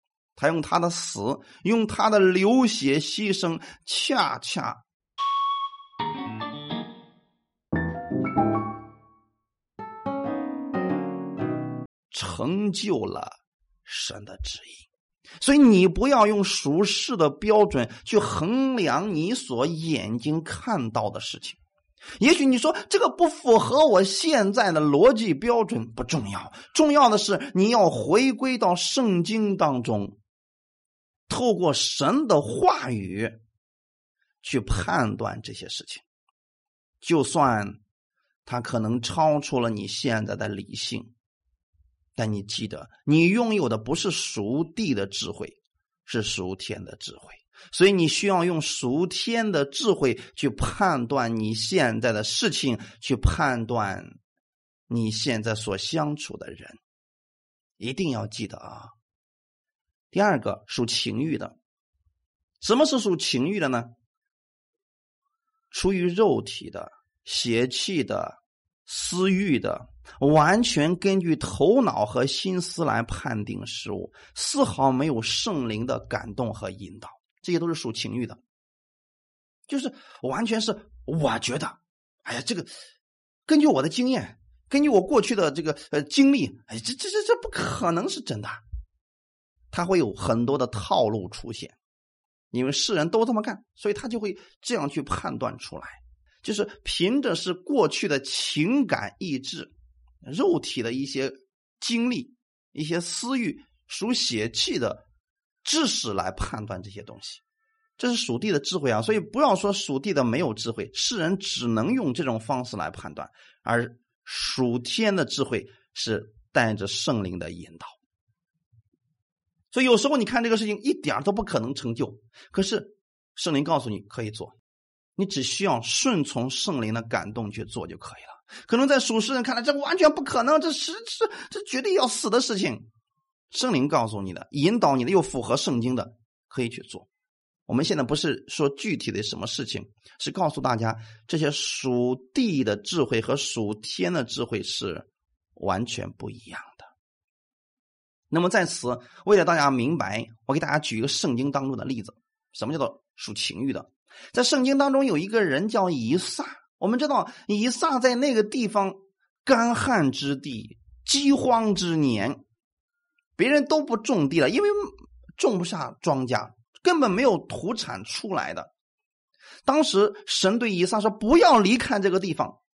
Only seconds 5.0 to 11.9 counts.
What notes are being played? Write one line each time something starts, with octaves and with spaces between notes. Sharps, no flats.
C#6
D#2 G#4 A#5
C4 C#4 F#4
A2
D4 F#4 D5 A5
D3
E3 F#3 A#3 B3 D#4 G#4
E2 A6
F5
G#2 C3 F#3
E6 C#7
D2 A2 G#3 G5
C#6
A4
C#4
A#3 B3 D#4
F#3 C4 A#4 D#5
D3 A#3 C#4
B2 D#3 E5